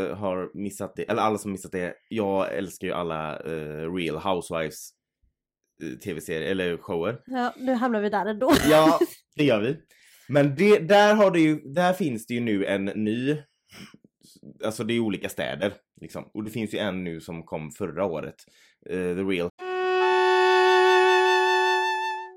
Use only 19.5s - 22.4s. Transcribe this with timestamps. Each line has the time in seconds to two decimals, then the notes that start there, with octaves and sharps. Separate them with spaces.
19.64 F#4
20.02 A5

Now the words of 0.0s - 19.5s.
har missat det, eller alla som missat det, jag älskar ju alla eh, Real Housewives eh, tv-serier, eller shower. Ja, nu hamnar vi där ändå. Ja, det gör vi. Men det, där, har det ju, där finns det ju nu en ny, alltså det är olika städer. Liksom. Och det finns ju en nu som kom förra året. eh, The Real